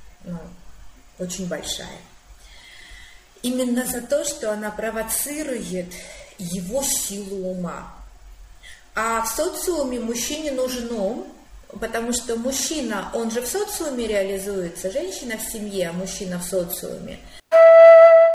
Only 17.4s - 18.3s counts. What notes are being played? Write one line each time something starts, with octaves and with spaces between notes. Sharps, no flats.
E5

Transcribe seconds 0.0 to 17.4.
ну, очень большая. Именно за то, что она провоцирует его силу ума. А в социуме мужчине нужен ум, потому что мужчина, он же в социуме реализуется, женщина в семье, а мужчина в социуме